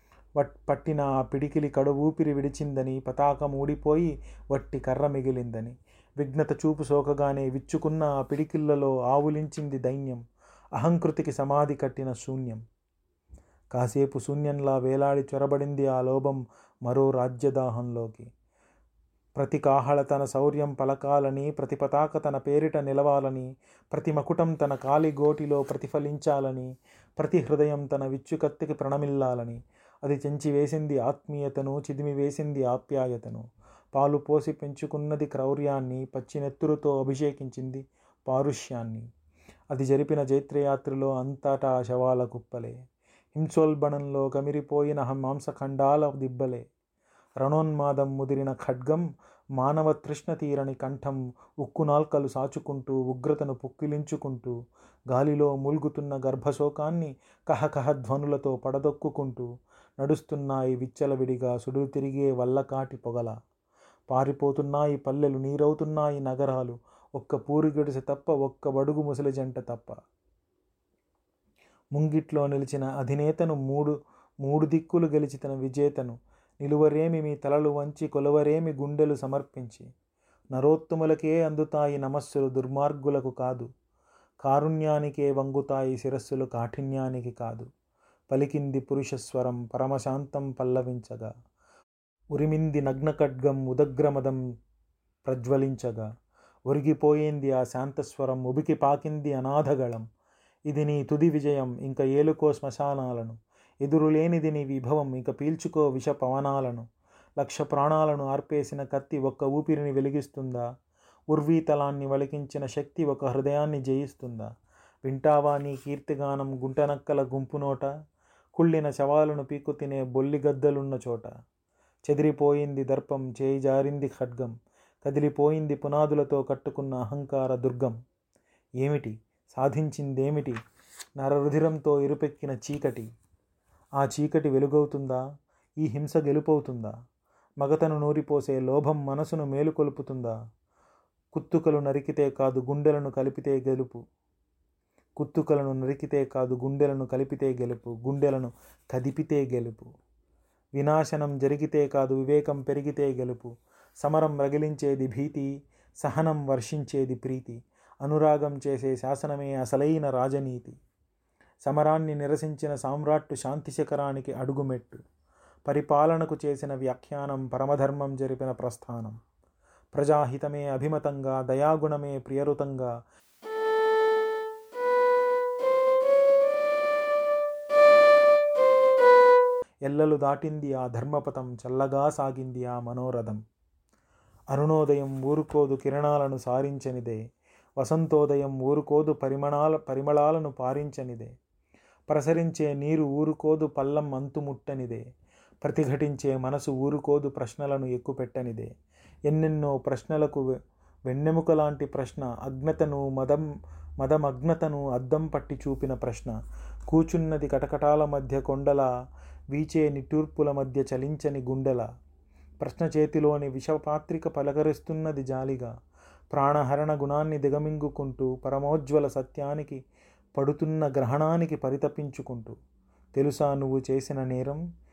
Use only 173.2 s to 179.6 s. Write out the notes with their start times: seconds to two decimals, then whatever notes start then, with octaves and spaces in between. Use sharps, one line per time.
173.49 A4
174.76 B4
175.61 C5
176.03 C#5
176.46 D5
177.73 D5
178.57 C5
179.00 B4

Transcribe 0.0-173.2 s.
వట్ పట్టిన ఆ పిడికిలి కడు ఊపిరి విడిచిందని పతాకం ఊడిపోయి వట్టి కర్ర మిగిలిందని. విఘ్నత చూపు సోకగానే విచ్చుకున్న ఆ పిడికిళ్ళలో ఆవులించింది దైన్యం. అహంకృతికి సమాధి కట్టిన శూన్యం. కాసేపు శూన్యంలా వేలాడి చొరబడింది ఆ లోభం మరో రాజ్యదాహంలోకి. ప్రతి కాహళ తన శౌర్యం పలకాలని ప్రతి పతాక తన పేరిట నిలవాలని ప్రతి మకుటం తన కాలి గోటిలో ప్రతిఫలించాలని ప్రతి హృదయం తన విచ్చుకత్తికి ప్రణమిల్లాలని. అది చెంచి వేసింది ఆత్మీయతను చిదిమి వేసింది ఆప్యాయతను. పాలు పోసి పెంచుకున్నది క్రౌర్యాన్ని పచ్చినెత్తురుతో అభిషేకించింది పారుష్యాన్ని. అది జరిపిన జైత్రయాత్రలో అంతటా శవాల కుప్పలే. హింసోల్బణంలో కమిరిపోయిన మాంసఖండాల దిబ్బలే. రణోన్మాదం ముదిరిన ఖడ్గం మానవ తృష్ణ తీరని కంఠం ఉక్కునాల్కలు సాచుకుంటూ ఉగ్రతను పుక్కిలించుకుంటూ గాలిలో మూల్గుతున్న గర్భశోకాన్ని కహకహ ధ్వనులతో పడదొక్కుకుంటూ నడుస్తున్నాయి విచ్చలవిడిగా సుడులు తిరిగే వల్లకాటి పొగల. పారిపోతున్నాయి పల్లెలు నీరవుతున్నాయి నగరాలు ఒక్క పూరి గడిసె తప్ప ఒక్క బడుగు ముసలి జంట తప్ప. ముంగిట్లో నిలిచిన అధినేతను మూడు మూడు దిక్కులు గెలిచి తన విజేతను నిలువరేమి మీ తలలు వంచి కొలవరేమి గుండెలు సమర్పించి. నరోత్తములకే అందుతాయి నమస్సులు దుర్మార్గులకు కాదు. కారుణ్యానికే వంగుతాయి శిరస్సులు కాఠిన్యానికి కాదు. పలికింది పురుషస్వరం పరమశాంతం పల్లవించగా. ఉరిమింది నగ్నఖడ్గం ఉదగ్రమదం ప్రజ్వలించగా. ఒరిగిపోయింది ఆ శాంతస్వరం ఉబికి పాకింది అనాథగళం. ఇది నీ తుది విజయం ఇంక ఏలుకో శ్మశానాలను. ఎదురులేనిది నీ విభవం. ఇక పీల్చుకో విష పవనాలను. లక్ష ప్రాణాలను ఆర్పేసిన కత్తి ఒక్క ఊపిరిని వెలిగిస్తుందా? ఉర్వీతలాన్ని వలికించిన శక్తి ఒక హృదయాన్ని జయిస్తుందా? వింటావా నీ కీర్తిగానం గుంటనక్కల గుంపునోట కుళ్ళిన శవాలను పీకు తినే బొల్లిగద్దలున్న చోట? చెదిరిపోయింది దర్పం చేయి జారింది ఖడ్గం. కదిలిపోయింది పునాదులతో కట్టుకున్న అహంకార దుర్గం. ఏమిటి? సాధించిందేమిటి? నరరుధిరంతో ఇరుపెక్కిన చీకటి. ఆ చీకటి వెలుగవుతుందా? ఈ హింస గెలుపవుతుందా? మగతను నూరిపోసే లోభం మనసును మేలుకొలుపుతుందా? కుత్తుకలు నరికితే కాదు గుండెలను కలిపితే గెలుపు. కుత్తుకలను నరికితే కాదు గుండెలను కలిపితే గెలుపు. గుండెలను కదిపితే గెలుపు. వినాశనం జరిగితే కాదు వివేకం పెరిగితే గెలుపు. సమరం రగిలించేది భీతి సహనం వర్షించేది ప్రీతి. అనురాగం చేసే శాసనమే అసలైన రాజనీతి. సమరాన్ని నిరసించిన సామ్రాట్టు శాంతి శిఖరానికి అడుగుమెట్టు. పరిపాలనకు చేసిన వ్యాఖ్యానం పరమధర్మం జరిపిన ప్రస్థానం. ప్రజాహితమే అభిమతంగా దయాగుణమే ప్రియరుతంగా